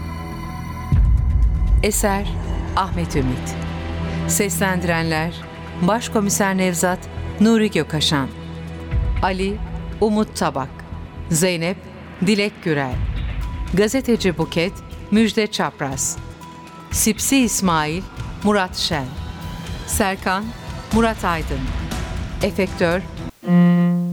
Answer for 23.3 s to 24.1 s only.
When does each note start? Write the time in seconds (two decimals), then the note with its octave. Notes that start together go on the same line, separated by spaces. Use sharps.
23.44 F3